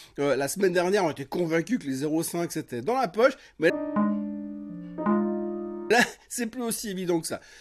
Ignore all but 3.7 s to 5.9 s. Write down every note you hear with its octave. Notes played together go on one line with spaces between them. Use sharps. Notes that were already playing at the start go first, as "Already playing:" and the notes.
Already playing: D4 D#4
G#3
F3
D#4
G#3 F4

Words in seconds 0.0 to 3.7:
Euh, la semaine dernière, on était convaincus que les 0,5% c'était dans la poche, mais